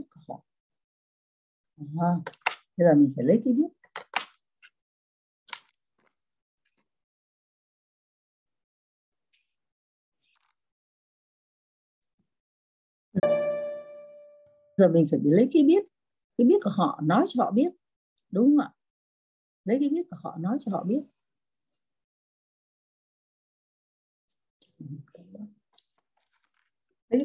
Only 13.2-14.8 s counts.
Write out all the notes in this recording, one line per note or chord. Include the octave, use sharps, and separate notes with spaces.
D5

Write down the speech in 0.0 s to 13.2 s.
của họ. À, bây giờ mình phải lấy cái biết. Bây